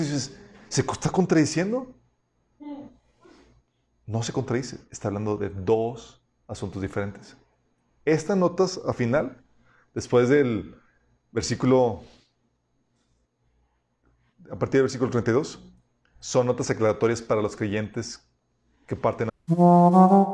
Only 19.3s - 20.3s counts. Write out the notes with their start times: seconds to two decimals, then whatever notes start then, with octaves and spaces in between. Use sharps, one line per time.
19.48 E3
19.56 F3
19.92 F#3
20.09 G3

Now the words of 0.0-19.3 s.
dices, ¿se está contradiciendo? No se contradice, está hablando de dos asuntos diferentes. Estas notas al final, después del versículo, a partir del versículo 32, son notas aclaratorias para los creyentes que parten